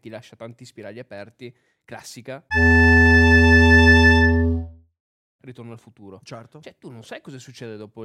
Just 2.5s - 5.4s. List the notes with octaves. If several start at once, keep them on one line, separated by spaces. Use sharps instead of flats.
E2 A5